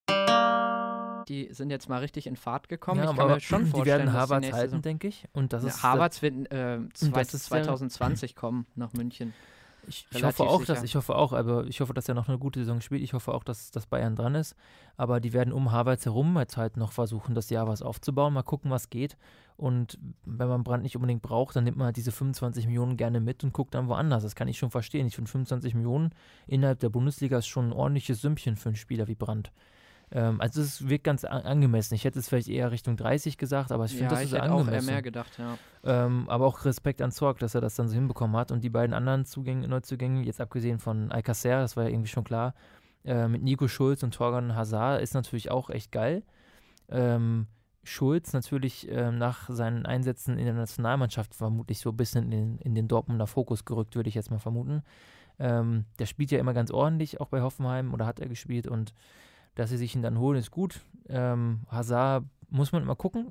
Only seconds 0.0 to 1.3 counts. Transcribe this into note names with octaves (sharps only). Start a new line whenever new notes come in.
G3
A#3